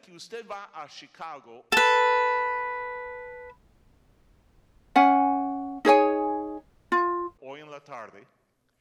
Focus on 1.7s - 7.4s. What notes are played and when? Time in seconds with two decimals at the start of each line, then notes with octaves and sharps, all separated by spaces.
1.72 A4 B4
4.96 C#4 F#5 G#5
5.85 D#4 G#4 C#5 G#5
6.92 F4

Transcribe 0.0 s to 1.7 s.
que usted va a Chicago